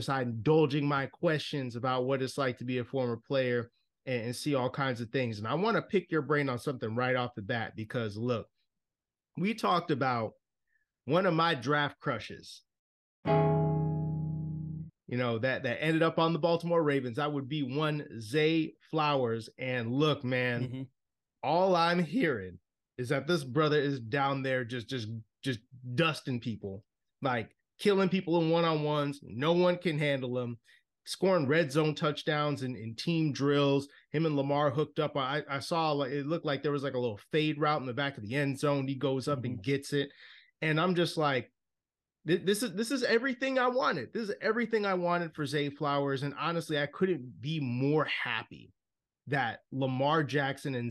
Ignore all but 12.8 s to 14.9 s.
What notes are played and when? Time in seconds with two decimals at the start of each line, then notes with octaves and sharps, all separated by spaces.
13.25 B1 F2 D#3 C#4 G#4 E5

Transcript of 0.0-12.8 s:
side indulging my questions about what it's like to be a former player and, and see all kinds of things. And I want to pick your brain on something right off the bat because look, we talked about one of my draft crushes,